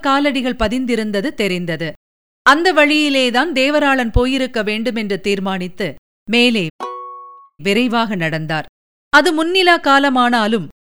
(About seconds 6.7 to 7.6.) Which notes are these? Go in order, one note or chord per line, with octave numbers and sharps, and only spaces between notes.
F#4 B4 C#6